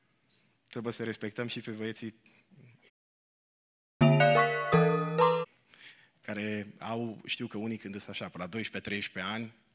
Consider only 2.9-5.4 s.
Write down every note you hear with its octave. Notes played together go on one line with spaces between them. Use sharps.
D3 A#3 F4 E5 D7 F7
D5 F5 F#6 C#7 F7
A#4 F5 C#6 F#6 B6
E3 A4 A#4 D#6
B4 A5 A#5 C6 D6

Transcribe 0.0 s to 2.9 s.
trebuie să respectăm și pe băieții